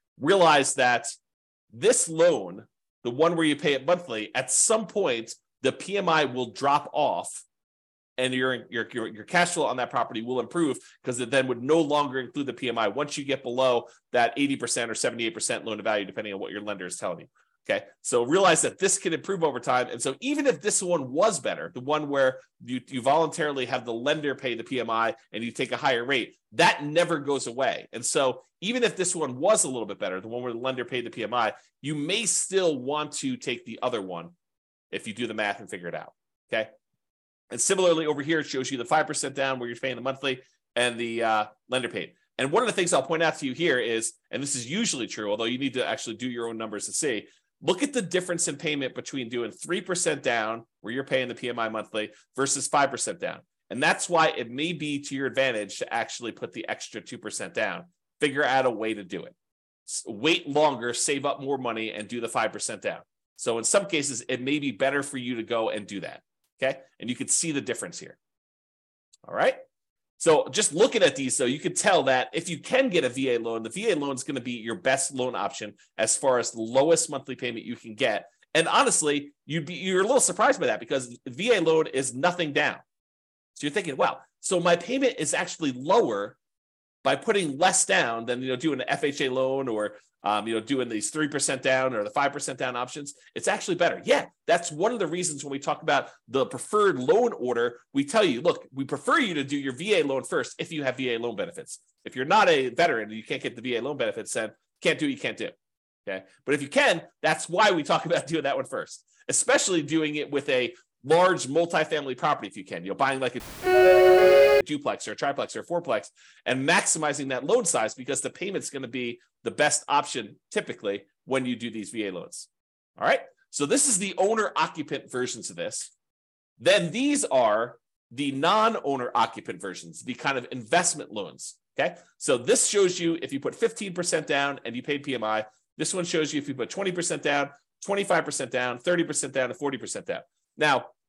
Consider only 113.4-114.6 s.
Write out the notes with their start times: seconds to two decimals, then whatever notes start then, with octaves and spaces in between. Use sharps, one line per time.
113.63 F#4
113.74 D#5
113.84 C#5
113.95 D#5
114.19 G#4 C#5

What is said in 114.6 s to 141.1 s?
duplex or a triplex or a fourplex and maximizing that loan size because the payment's going to be the best option typically when you do these VA loans. All right. So this is the owner occupant versions of this. Then these are the non owner occupant versions, the kind of investment loans. Okay. So this shows you if you put 15% down and you paid PMI. This one shows you if you put 20% down, 25% down, 30% down, and 40% down. Now,